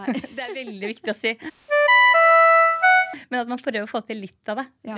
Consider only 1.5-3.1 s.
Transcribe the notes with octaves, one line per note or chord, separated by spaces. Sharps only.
D5
B5
E5
F#5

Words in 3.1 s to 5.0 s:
Men at man prøver å få til litt av det, Ja.